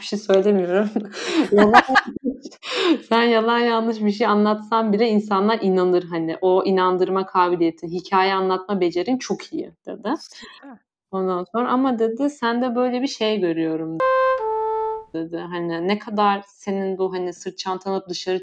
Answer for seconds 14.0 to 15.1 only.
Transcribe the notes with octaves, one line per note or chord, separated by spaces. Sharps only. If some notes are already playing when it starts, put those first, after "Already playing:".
Already playing: C5
A4